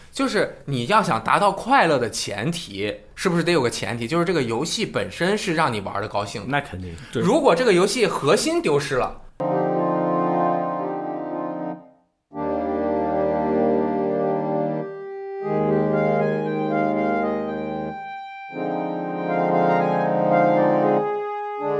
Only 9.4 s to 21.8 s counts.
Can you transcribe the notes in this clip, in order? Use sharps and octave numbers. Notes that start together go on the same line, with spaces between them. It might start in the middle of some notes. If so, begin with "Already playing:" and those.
Already playing: D3 F3 C4 D#4
G4
F4
G4
G4
F4
D#2 D#3 G3 A#3 D4 G4
D#2 D#3 G#3 G#4
G4
F5
G#5
G5
F5
F5
D#5
G5
D3 F3 G#3 C4 D#4
F5
F5
A#5
G#5
F5
D5
G#4
D3 G#3 D4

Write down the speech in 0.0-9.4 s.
就是你要想达到快乐的前提，是不是得有个前提，就是这个游戏本身是让你玩的高兴的。那肯定。对如果这个游戏核心丢失了，